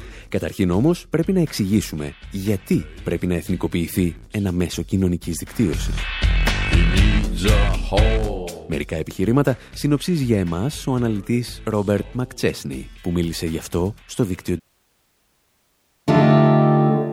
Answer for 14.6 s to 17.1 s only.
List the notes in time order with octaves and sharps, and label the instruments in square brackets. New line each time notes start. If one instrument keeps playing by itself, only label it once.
[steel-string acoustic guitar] D3 A3 D4 D#4 F4 G4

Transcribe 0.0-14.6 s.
Καταρχήν όμως πρέπει να εξηγήσουμε γιατί πρέπει να εθνικοποιηθεί ένα μέσο κοινωνικής δικτύωσης. Μερικά επιχειρήματα συνοψίζει για εμάς ο αναλυτής Ρόμπερτ Μακτσέσνι που μίλησε γι' αυτό στο δίκτυο